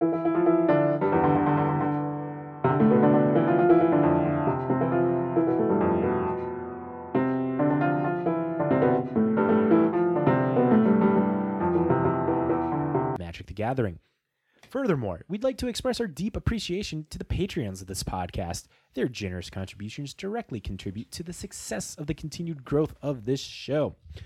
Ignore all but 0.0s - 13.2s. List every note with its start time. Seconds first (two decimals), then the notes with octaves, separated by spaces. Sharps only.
0.01 E3 E4
0.12 E3 E4
0.25 E4
0.34 F3 F4
0.46 E3 E4
0.68 D3 D4
1.01 G2 G3
1.12 E2 E3
1.24 D3
1.35 D3
1.46 D3
1.57 D3
1.69 D3
1.80 D3
2.64 C3
2.69 D3
2.80 A2 A3
2.91 B2 B3
3.02 D3 D4
3.13 D3 D4
3.35 E3 E4
3.47 F3 F4
3.58 F3 F4
3.69 E3 E4
3.80 E3 E4
3.92 D3 D4
4.03 F2 F3
4.25 D3
4.47 C3
4.69 C3 C4
4.80 E3 E4
4.92 F3 F4
5.36 E3 E4
5.47 B2 B3
5.59 A2 A3
5.69 G2 G3
5.81 F2 F3
6.03 B2 B3
7.15 C3 C4
7.59 D3 D4
7.70 D3 D4
7.81 F3 F4
8.04 F3 F4
8.26 E3 E4
8.59 D3 D4
8.71 C3 C4
8.82 B2 B3
9.16 A2 A3
9.37 G2 G3
9.49 A2 A3
9.71 E3 E4
9.93 F3 F4
10.15 D3 D4
10.27 C3 C4
10.56 B2 B3
10.71 A2 A3
10.85 G2 G3
11.01 G2 G3
11.16 G2 G3
11.60 F2 F3
11.75 E2 E3
11.90 C3
12.05 C3
12.28 E2 E3
12.49 E2 E3
12.72 D3
12.94 C3